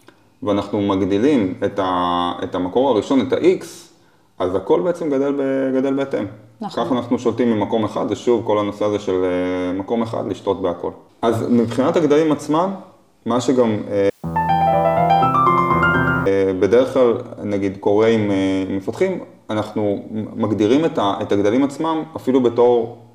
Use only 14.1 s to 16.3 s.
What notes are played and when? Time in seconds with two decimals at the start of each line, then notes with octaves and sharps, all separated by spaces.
14.24 E2
14.36 A5
14.48 E3 G5
14.61 G5
14.67 E5
14.73 E3 D5
14.85 E5
14.97 E3 F5
15.10 G5
15.21 C3 E6
15.34 D6
15.46 F3 C6
15.58 C6
15.70 E2 C6
15.82 F6
15.94 C3 G6
16.07 F6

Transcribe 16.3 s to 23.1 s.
בדרך כלל, נגיד, קורה עם מפתחים, אנחנו מגדירים את הגדלים עצמם אפילו בתור